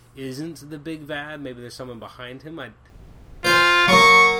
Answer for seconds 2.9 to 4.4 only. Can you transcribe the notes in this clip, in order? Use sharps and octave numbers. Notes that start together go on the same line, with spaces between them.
F4 C5 G#5
F#3 A#3 C#6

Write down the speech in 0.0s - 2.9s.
isn't the big bad. Maybe there's someone behind him. I